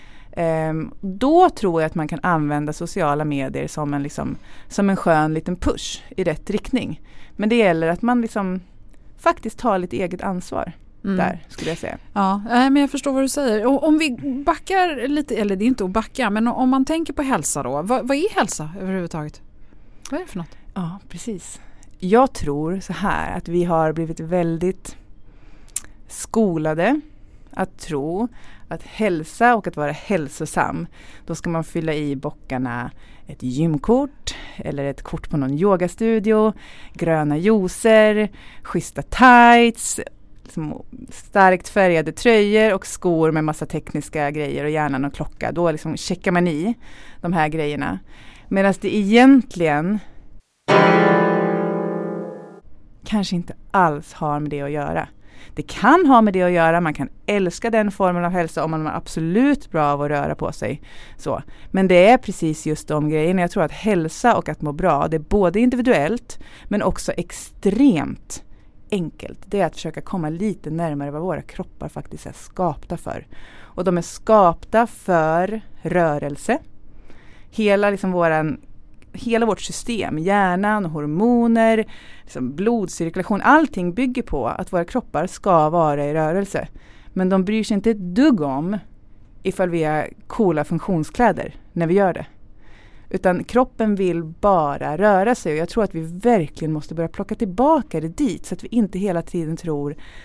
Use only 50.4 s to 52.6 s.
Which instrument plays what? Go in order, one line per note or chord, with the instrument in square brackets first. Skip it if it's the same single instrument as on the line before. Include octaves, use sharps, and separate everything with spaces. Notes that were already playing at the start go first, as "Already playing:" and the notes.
[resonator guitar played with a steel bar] D3 E3 F3 G3 G#3